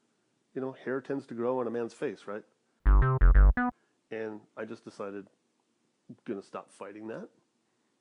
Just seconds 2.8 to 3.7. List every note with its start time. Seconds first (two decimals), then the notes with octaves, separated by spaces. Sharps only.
2.86 G1
3.02 C3
3.21 F1
3.35 G1
3.57 B3